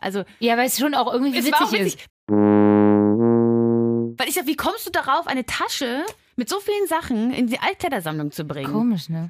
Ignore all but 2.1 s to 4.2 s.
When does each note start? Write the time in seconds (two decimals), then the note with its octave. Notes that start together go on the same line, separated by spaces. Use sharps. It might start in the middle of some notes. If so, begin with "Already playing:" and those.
2.30 G#2
3.17 A#2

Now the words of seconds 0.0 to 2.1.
Also Ja, weil es schon auch irgendwie witzig, auch witzig, ist.